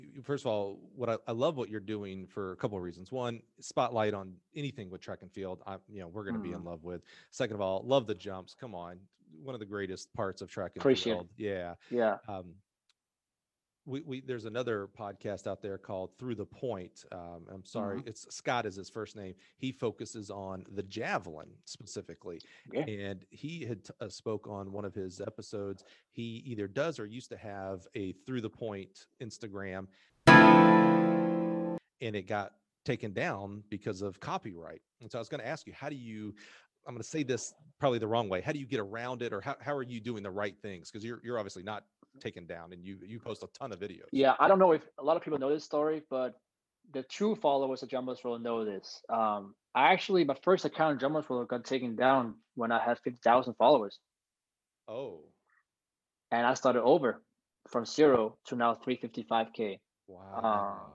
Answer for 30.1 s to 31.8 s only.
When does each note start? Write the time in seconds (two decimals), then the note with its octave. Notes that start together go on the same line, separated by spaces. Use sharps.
30.27 D3 F3 A3 C4 E4 B4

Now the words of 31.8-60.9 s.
and it got taken down because of copyright. And so I was going to ask you, how do you? I'm going to say this probably the wrong way. How do you get around it, or how, how are you doing the right things? Because you're you're obviously not taken down and you you post a ton of videos. Yeah i don't know if a lot of people know this story but the true followers of Jumbo's will know this. Um i actually my first account Jumpers World got taken down when i had 50000 followers. Oh. And i started over from zero to now 355k wow.